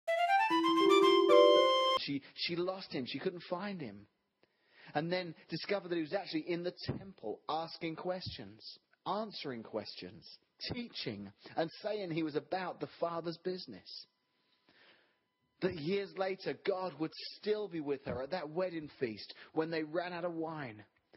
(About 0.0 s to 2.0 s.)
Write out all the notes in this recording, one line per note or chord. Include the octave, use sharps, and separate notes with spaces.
E5
F5
G5
A5
E4 B5
C6
E4
C6
G4
F4
D6
F4 C6
B4 D5 D6
C6
C5